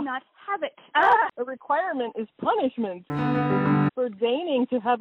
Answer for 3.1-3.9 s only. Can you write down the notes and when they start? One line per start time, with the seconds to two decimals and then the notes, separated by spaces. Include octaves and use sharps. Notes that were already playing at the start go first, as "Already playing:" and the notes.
Already playing: D3
3.18 B3
3.34 B3
3.50 G3
3.65 D3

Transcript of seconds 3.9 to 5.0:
for deigning to have